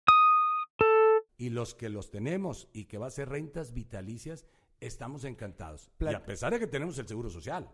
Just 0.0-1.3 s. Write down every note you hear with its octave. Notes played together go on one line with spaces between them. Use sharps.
D#6
A4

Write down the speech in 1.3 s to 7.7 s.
Y los que los tenemos y que va a ser rentas vitalicias, estamos encantados. Y a pesar de que tenemos el seguro social.